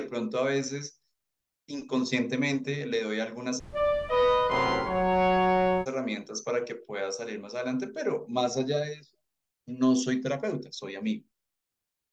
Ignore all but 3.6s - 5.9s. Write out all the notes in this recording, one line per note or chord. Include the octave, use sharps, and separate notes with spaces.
D5
B4 D#5
F#2 A2 C3 A#4 B4 C6
F#3 C#5